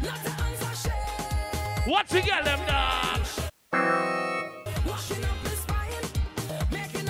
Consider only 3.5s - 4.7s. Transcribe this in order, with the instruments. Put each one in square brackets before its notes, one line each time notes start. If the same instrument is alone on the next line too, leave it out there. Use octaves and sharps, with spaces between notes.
[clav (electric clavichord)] E3 F#3 C4 [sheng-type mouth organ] D#5 C#6 E6